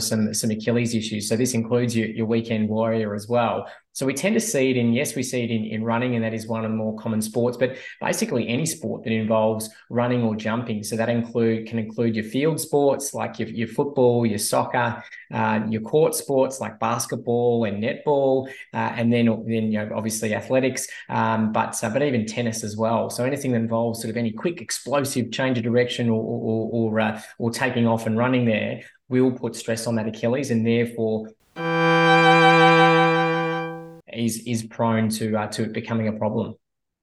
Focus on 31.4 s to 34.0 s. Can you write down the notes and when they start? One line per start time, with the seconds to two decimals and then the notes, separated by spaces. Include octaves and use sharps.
31.61 E3 G5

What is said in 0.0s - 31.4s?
some, some Achilles issues. So this includes your, your weekend warrior as well. So we tend to see it in, yes, we see it in, in running, and that is one of the more common sports, but basically any sport that involves running or jumping. So that include can include your field sports like your, your football, your soccer, uh, your court sports like basketball and netball, uh, and then then you know obviously athletics, um, but uh, but even tennis as well. So anything that involves sort of any quick explosive change of direction or or or, uh, or taking off and running there will put stress on that Achilles and therefore